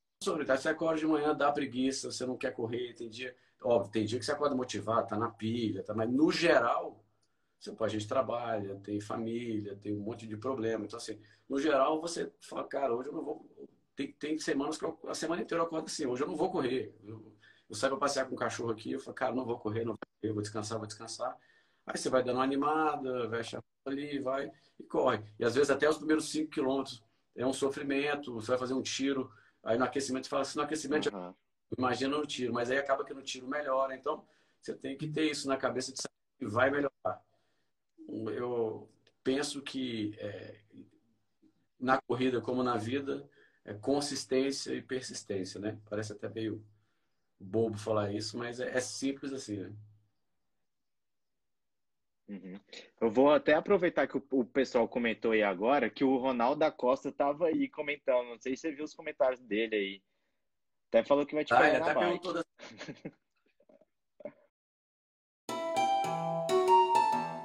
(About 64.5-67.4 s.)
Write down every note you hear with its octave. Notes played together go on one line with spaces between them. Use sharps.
E4
G5
E3
F#4
A#5
A5
E2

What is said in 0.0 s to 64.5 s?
solidário. Você acorda de manhã, dá preguiça, você não quer correr, tem dia. Óbvio, tem dia que você acorda motivado, tá na pilha, tá, mas no geral, você, a gente trabalha, tem família, tem um monte de problema. Então, assim, no geral, você fala, cara, hoje eu não vou. Tem, tem semanas que eu, a semana inteira eu acordo assim, hoje eu não vou correr. Eu, eu saio para passear com o cachorro aqui, eu falo, cara, não vou correr, não vou correr, vou descansar, vou descansar. Aí você vai dando uma animada, vai ali, vai e corre. E às vezes até os primeiros 5 quilômetros é um sofrimento, você vai fazer um tiro, aí no aquecimento você fala assim, no aquecimento uhum. imagina no tiro, mas aí acaba que no tiro melhora. Então, você tem que ter isso na cabeça de saber que vai melhorar. Eu penso que é, na corrida, como na vida, é consistência e persistência, né? Parece até meio bobo falar isso, mas é, é simples assim, né? Uhum. Eu vou até aproveitar que o, o, pessoal comentou aí agora que o Ronaldo da Costa estava aí comentando. Não sei se você viu os comentários dele aí. Até falou que vai te ah, pegar na bike. Da...